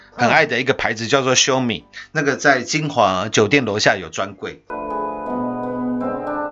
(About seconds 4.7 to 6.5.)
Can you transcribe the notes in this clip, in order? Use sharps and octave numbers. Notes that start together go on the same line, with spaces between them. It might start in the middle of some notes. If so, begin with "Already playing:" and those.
Already playing: D3 F3 A3 B4
G#4
B2 G#3 B3
B3
D3 G#3 C4
D4